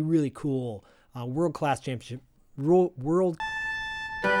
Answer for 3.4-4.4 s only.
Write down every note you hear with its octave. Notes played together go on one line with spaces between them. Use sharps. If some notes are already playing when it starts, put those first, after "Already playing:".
Already playing: A5
G3 B4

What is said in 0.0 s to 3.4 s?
really cool uh, World Class Championship World